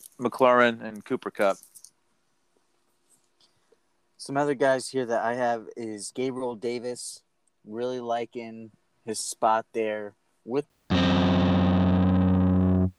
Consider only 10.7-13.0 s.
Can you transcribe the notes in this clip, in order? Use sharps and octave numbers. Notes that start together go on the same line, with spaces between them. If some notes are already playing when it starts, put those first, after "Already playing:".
F#2 C4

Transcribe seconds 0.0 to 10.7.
McLaurin, and Cooper Kupp. Some other guys here that I have is Gabriel Davis. Really liking his spot there with